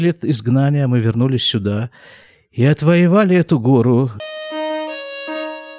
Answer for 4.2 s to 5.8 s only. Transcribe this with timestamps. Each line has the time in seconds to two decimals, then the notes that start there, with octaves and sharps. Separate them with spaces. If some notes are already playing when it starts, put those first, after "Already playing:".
Already playing: D#5
4.51 D#4
4.89 C#5
5.28 D#4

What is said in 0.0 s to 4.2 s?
лет изгнания мы вернулись сюда, и отвоевали эту гору,